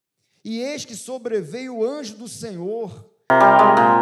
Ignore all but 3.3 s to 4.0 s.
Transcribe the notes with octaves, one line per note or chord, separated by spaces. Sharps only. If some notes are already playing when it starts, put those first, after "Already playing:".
Already playing: C3 F4 G4 A#4 C5
G3
G#3
A#2